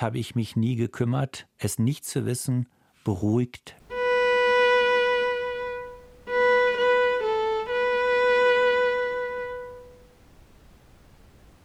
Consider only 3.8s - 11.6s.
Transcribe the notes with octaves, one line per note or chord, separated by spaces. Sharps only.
B4
B4
B4
A4
B4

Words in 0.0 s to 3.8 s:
habe ich mich nie gekümmert, es nicht zu wissen, beruhigt